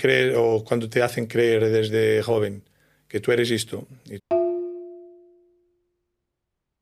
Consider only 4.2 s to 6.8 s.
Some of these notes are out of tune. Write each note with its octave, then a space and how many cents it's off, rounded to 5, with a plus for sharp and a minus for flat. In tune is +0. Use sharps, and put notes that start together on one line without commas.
F4 +15 E5 +20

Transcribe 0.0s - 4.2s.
crees o cuando te hacen creer desde joven que tú eres esto y